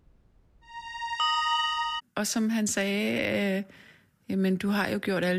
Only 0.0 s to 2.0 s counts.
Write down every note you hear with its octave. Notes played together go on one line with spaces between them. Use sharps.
A#5
D#6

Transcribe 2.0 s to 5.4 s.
og som han sagde, øh, jamen du har jo gjort alle